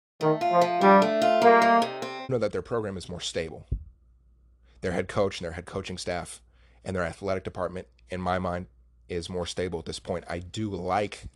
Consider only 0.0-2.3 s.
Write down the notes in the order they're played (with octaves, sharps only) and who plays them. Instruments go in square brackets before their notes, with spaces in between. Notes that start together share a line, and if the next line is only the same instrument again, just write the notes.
[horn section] D#3 [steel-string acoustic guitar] A3
[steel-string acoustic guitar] F4
[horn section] F3
[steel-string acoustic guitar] F3
[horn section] G3 [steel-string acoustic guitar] D4
[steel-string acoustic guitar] A3
F4
[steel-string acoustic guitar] G3 [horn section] A#3
[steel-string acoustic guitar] D#4
C3
C4